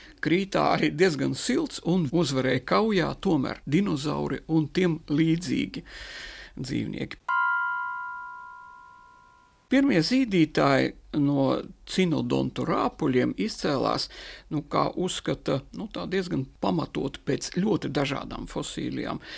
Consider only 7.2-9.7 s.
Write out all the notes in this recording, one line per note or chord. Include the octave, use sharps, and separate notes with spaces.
B5 C6 F6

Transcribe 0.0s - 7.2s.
krītā arī diezgan silts un uzvarēja kaujā tomēr dinozauri un tiem līdzīgi dzīvnieki.